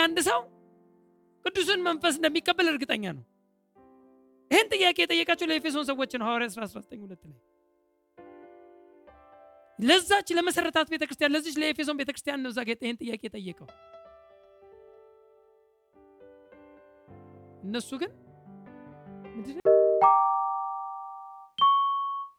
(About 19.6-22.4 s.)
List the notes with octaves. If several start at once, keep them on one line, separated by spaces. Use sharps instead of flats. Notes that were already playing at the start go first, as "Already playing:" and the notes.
G4 A#4 D#5
G5 A#5 D6
C#6 G7